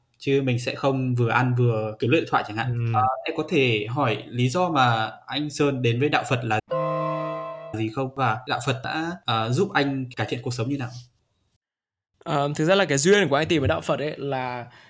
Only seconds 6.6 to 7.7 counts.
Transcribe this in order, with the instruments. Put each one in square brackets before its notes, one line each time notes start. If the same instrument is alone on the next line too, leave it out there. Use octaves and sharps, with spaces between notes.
[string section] D#3 [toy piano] C5 [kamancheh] E5 [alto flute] C6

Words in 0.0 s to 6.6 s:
chứ mình sẽ không vừa ăn vừa kiếm lướt điện thoại chẳng hạn. Ừ. à, em có thể hỏi lý do mà anh Sơn đến với đạo Phật là